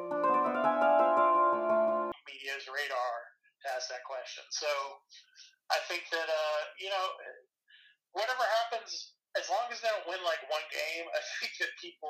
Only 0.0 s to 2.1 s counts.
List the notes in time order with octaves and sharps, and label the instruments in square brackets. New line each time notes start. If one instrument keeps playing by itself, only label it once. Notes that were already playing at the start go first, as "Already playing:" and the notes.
Already playing: [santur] F3 D5
D4
B3 C5
D5
B3 E5
F5
D4 E5 G#5
B3 D5 F5
F4 C5 E5
F4 D5 F5
F4
A3
A3
F4